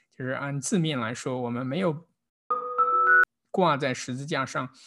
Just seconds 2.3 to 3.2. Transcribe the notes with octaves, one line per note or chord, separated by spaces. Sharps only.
B4 D#6
E6
F#4
F#6